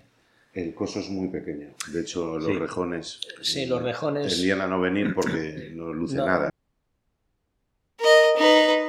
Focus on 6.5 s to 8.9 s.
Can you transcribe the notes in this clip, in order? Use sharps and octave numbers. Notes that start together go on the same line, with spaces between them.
A#4 D#5
D#4 B4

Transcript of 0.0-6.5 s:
¿eh? El coso es muy pequeño. De hecho, los Sí. rejones Sí, los rejones- tendían a no venir porque no luce No, nada.